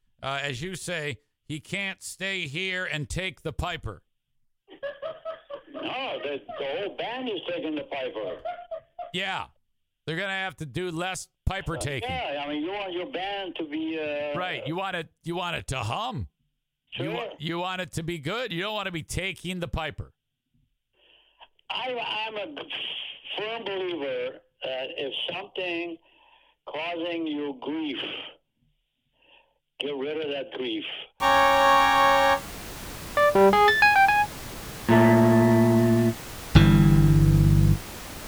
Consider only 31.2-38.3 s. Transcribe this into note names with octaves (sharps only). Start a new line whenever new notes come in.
C#4 C#5 G5 A#5 C#6 D6
D5
G3
G#4
A6
G#5
G5
G#5
A#2 A3
G1 G2 E3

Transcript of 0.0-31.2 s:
uh, as you say, he can't stay here and take the piper. No, the, the whole band is taking the piper. Yeah, they're gonna have to do less piper taking. Yeah, I mean, you want your band to be uh, Right? You want it. You want it to hum. You Sure. wa- you want it to be good. You don't want to be taking the piper. I, I'm a firm believer that if something causing you grief, get rid of that grief